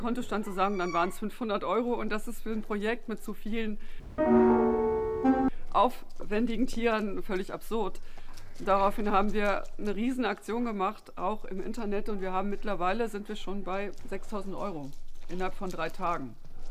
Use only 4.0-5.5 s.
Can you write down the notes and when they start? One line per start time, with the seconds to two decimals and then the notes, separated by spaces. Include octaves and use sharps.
4.18 D#4
4.25 A#3 F#4
4.50 A4
5.24 C4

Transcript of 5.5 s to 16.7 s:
aufwendigen Tieren völlig absurd. Daraufhin haben wir eine Riesenaktion gemacht, auch im Internet und wir haben mittlerweile sind wir schon bei 6000 Euro innerhalb von drei Tagen.